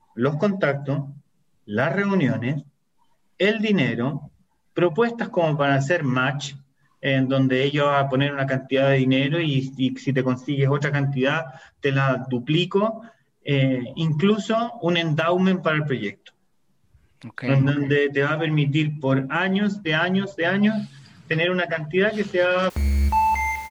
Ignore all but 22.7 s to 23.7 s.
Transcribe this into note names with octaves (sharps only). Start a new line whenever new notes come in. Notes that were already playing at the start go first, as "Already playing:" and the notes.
C#2
A5
C7